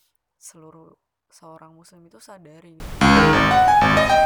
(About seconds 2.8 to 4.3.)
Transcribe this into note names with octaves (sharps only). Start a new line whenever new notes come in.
C#2
D#3
G#1
F#5
G#5
G#1
D#5
G5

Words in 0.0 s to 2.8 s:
seluruh seorang muslim itu sadari